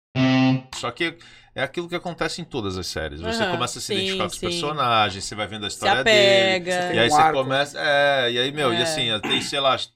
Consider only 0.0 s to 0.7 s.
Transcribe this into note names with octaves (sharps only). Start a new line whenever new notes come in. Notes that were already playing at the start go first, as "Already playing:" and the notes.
C3